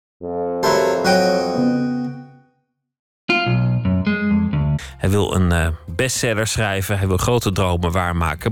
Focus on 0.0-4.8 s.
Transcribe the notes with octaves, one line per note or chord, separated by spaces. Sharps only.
F2
F#3 E4 G4 A#4 C5 A5
F#3 F#4 C#5 D#5 G5
C#3 B3
F4
B1
F#2
G#3
F2
D2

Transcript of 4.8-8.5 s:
Hij wil een bestseller schrijven. Hij wil grote dromen waarmaken.